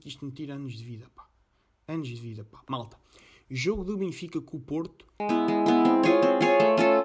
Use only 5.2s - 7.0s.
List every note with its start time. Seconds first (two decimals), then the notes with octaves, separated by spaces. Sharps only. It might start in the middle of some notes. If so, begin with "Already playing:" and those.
Already playing: G#3
5.29 B3 E4
5.48 G#3
5.66 B3 E4
5.85 C4
6.03 F4 G#4 C#5
6.22 C4
6.41 F4 G#4 C#5
6.60 A3
6.77 C#4 F4 A4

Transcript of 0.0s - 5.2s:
que isto me tira anos de vida, pá. Anos de vida, pá. Malta. Jogo do Benfica com o Porto,